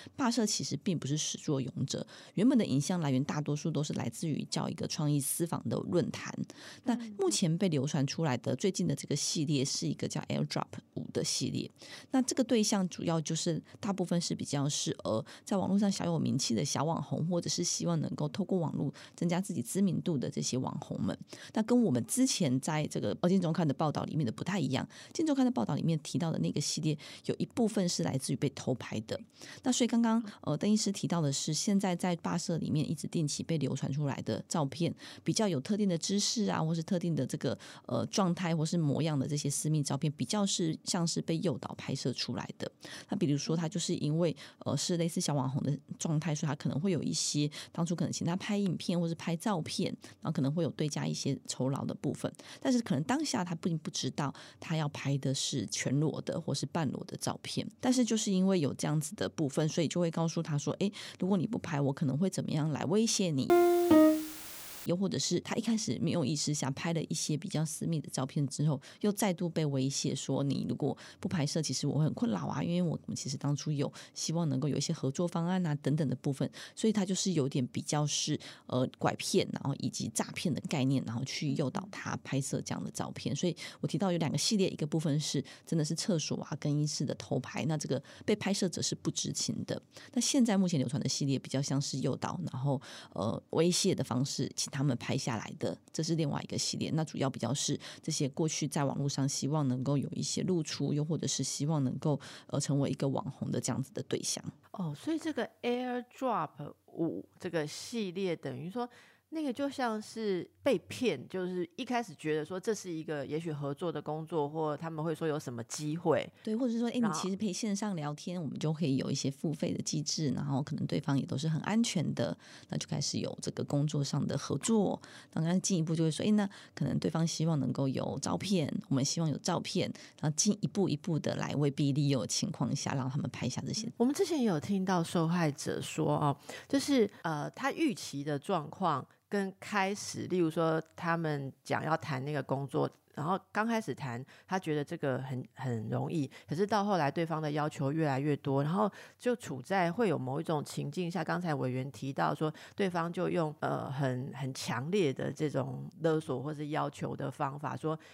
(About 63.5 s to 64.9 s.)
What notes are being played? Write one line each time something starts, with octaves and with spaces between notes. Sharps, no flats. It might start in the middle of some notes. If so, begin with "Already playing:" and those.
Already playing: F4
D#4